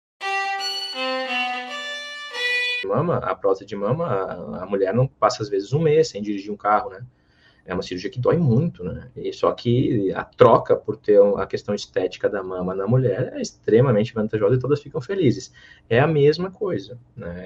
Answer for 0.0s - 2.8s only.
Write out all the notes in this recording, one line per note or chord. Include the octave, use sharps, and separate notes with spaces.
G4
F#6
C4
B3
D5
B4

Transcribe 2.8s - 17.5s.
mama, a prótese de mama, a, a mulher não passa às vezes um mês sem dirigir um carro, né? É uma cirurgia que dói muito, né? E só que a troca por ter a questão estética da mama na mulher é extremamente vantajosa e todas ficam felizes. É a mesma coisa, né?